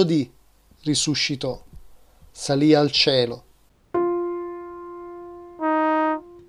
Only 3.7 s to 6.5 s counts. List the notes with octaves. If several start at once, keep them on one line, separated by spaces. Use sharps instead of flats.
F4
D#4